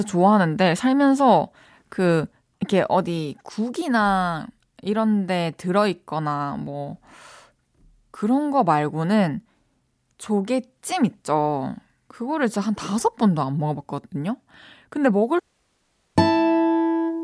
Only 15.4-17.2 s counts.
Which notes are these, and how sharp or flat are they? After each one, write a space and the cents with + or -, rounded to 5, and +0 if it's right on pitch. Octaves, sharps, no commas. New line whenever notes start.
E4 +0 A5 +0